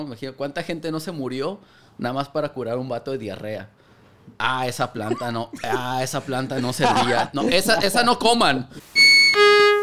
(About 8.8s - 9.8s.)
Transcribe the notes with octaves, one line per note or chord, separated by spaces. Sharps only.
C#7
G#4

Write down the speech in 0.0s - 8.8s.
Imagino cuánta gente no se murió nada más para curar un vato de diarrea. Ah, esa planta no. Ah, esa planta no servía. No, esa, esa no coman.